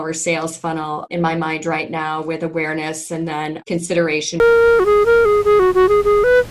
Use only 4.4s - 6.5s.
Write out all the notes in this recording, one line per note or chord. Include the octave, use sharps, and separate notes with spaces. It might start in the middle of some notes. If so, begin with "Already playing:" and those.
Already playing: A#4
F#4
G#4
A#4
G#4
G#4
F#4
F#4
G#4
G#4
B4